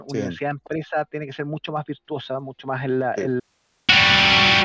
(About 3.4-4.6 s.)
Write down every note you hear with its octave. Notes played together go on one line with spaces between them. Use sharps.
G3 F#4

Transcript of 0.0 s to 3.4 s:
universidad-empresa tiene que ser mucho más virtuosa, mucho más en la, en